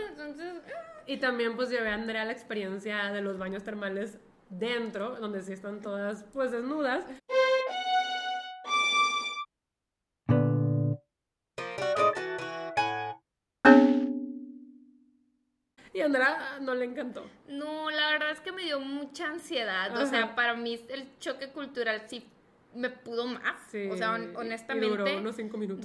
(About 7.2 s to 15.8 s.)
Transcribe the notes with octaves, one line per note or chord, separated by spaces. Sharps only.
C5
F#5
D6
A#2 D3 B3
F3 A#3
G3 F#4
A2 G#3 D#4 D5
E3 F#4 A5
E3 F#4
A2 F#5 G#5
B3 C4 D4 G#4 C#5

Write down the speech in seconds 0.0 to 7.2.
entonces... eh. Y también pues llevé a Andrea la experiencia de los baños termales dentro, donde sí están todas pues desnudas,